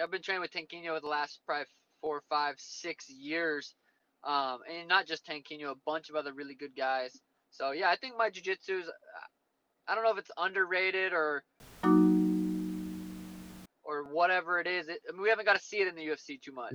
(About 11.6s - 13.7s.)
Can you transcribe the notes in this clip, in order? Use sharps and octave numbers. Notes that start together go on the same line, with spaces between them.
F#3 A#3 D#4 F#4 D6